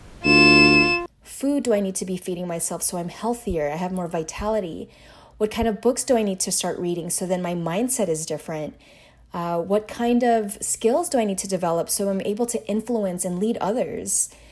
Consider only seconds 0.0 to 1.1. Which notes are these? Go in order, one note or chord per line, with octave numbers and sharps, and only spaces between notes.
D2 F4 E7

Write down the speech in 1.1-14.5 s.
food do I need to be feeding myself so I'm healthier, I have more vitality? What kind of books do I need to start reading so then my mindset is different? Uh, what kind of skills do I need to develop so I'm able to influence and lead others?